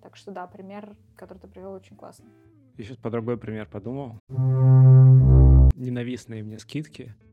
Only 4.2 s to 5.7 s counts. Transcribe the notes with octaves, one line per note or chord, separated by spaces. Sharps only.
C3
C2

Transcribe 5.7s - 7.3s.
Ненавистные мне скидки,